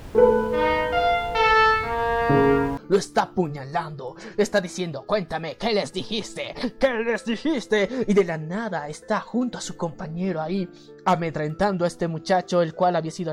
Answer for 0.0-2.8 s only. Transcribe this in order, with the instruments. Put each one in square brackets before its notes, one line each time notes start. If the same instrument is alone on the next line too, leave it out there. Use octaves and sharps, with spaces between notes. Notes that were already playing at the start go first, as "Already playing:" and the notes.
[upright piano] A3 B4
[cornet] D#4
F5
A4
A#3
[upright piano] C#3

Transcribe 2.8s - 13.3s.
lo está apuñalando, está diciendo, cuéntame, ¿qué les dijiste? ¿Qué les dijiste? Y de la nada está junto a su compañero ahí, amedrentando a este muchacho, el cual había sido